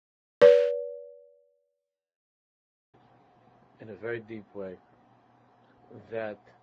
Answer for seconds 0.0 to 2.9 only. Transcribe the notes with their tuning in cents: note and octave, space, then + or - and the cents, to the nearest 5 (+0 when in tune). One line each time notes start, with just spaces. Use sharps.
B4 -25 D5 -40